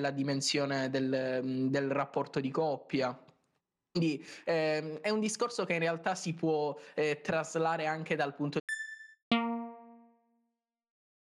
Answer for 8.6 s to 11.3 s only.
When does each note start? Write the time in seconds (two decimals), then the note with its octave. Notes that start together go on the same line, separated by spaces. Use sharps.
8.69 A6
9.32 A#3